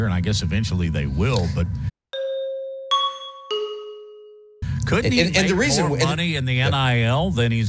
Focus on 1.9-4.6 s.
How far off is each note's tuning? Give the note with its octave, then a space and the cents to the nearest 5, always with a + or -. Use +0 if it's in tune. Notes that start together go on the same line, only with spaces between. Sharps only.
C5 +40
C#6 +10
G#4 +25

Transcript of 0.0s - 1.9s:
And I guess eventually they will. But